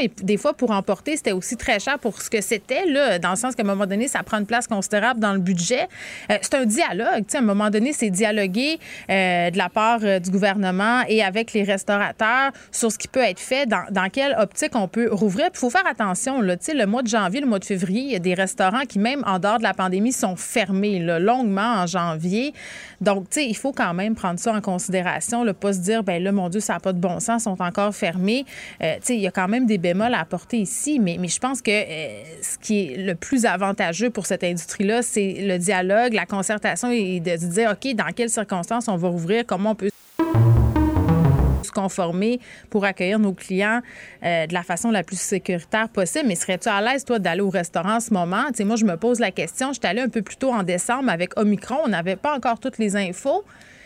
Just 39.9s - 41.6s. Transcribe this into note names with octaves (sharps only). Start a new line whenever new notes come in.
E4
A#2
D2
D#4
F#2
E3
C#3
C2